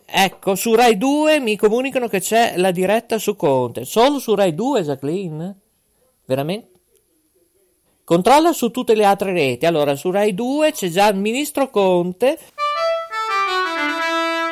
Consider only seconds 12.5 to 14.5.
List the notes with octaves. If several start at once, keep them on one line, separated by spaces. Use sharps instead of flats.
D5
E5
A4
G4
F#4
E4
D4
E4
E4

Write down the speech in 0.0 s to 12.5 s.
Ecco, su Rai 2 mi comunicano che c'è la diretta su Conte. Solo su Rai 2, Jacqueline? Veramente? Controlla su tutte le altre reti. Allora, su Rai 2 c'è già il ministro Conte.